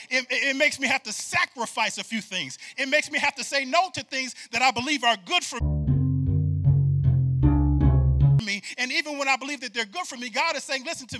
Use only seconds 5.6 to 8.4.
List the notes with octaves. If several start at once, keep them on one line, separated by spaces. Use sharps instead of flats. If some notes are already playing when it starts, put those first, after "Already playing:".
Already playing: D2
F#2 C#3 C4
F#2 D3
F#2 C#3
F2 C3
C#2 C#3 D4
C#2 C3 C#4
C#3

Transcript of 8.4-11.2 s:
me. And even when I believe that they're good for me, God is saying, listen to